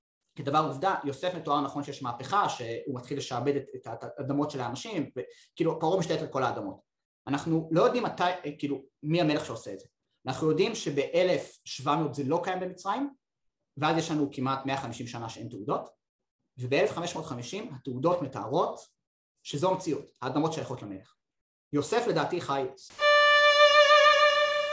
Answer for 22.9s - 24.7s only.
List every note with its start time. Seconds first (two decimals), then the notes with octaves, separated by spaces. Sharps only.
23.01 D5